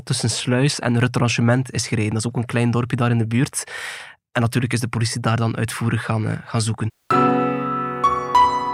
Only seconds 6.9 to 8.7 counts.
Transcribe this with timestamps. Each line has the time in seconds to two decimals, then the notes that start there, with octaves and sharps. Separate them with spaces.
7.10 C#3 F#3 B3 E6
8.04 C#6
8.35 B5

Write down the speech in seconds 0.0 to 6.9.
tussen Sluis en Retranchement is gereden. Dat is ook een klein dorpje daar in de buurt. En natuurlijk is de politie daar dan uitvoerig gaan, uh, gaan zoeken.